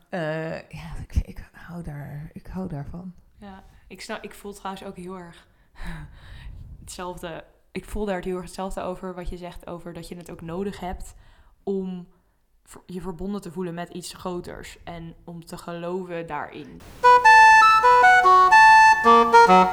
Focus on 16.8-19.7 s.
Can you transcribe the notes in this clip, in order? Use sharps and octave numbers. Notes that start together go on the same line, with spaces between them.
B4
A5
E6
B4
F#5
F#4
A5
A#3
A#4
F#3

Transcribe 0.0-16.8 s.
Eh, ja, ik, ik, hou daar, ik hou daarvan. Ja, ik, snap, ik voel trouwens ook heel erg hetzelfde. Ik voel daar heel erg hetzelfde over wat je zegt over dat je het ook nodig hebt om je verbonden te voelen met iets groters en om te geloven daarin.